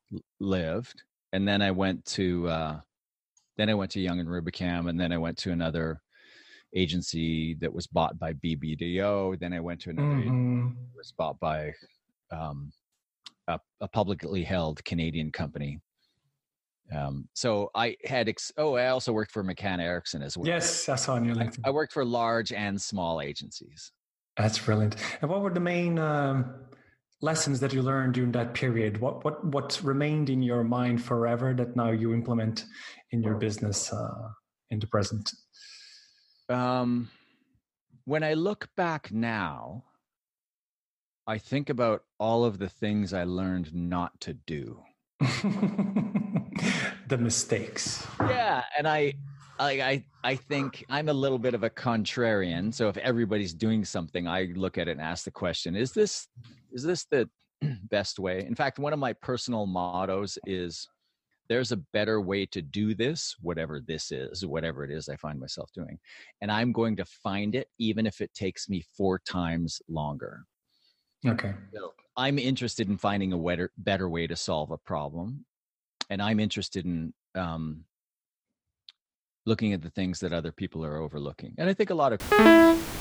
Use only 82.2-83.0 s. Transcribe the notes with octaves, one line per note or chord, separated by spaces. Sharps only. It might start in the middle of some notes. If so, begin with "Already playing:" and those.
G#4
A3
E4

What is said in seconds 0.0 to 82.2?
lived, and then I went to uh, then I went to Young and Rubicam, and then I went to another agency that was bought by BBDO. Then I went to another mm-hmm. was bought by um, a, a publicly held Canadian company um, so I had, ex- oh, I also worked for McCann Erickson as well. Yes, I saw on your LinkedIn. I, I, worked for large and small agencies. That's brilliant. And what were the main um, lessons that you learned during that period? What, what, what remained in your mind forever that now you implement in your business uh, in the present? Um, when I look back now, I think about all of the things I learned not to do. the mistakes. Yeah, and I I, I I think I'm a little bit of a contrarian. So if everybody's doing something, I look at it and ask the question: Is this is this the best way? In fact, one of my personal mottos is there's a better way to do this, whatever this is, whatever it is I find myself doing. And I'm going to find it, even if it takes me four times longer. Okay. So I'm interested in finding a better, better way to solve a problem and I'm interested in um, looking at the things that other people are overlooking, and I think a lot of